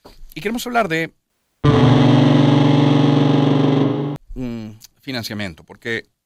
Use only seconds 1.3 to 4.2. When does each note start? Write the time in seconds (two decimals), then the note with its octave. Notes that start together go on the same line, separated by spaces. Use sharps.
1.65 B2 D3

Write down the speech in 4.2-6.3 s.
mm, financiamiento, porque